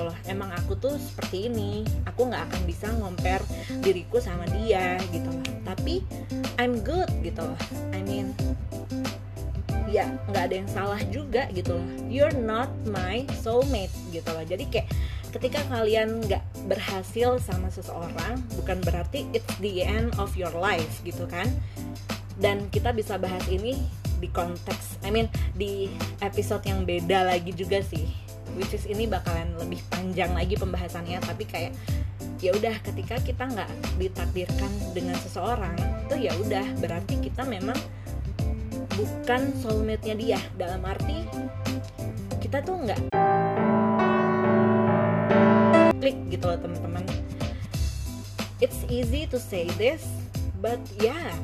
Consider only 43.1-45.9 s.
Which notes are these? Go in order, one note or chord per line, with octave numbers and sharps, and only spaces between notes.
A1 G4 G5
A2 G3
A1 F#4 F#5
A2 G3
A1
A2 G3
E4 E5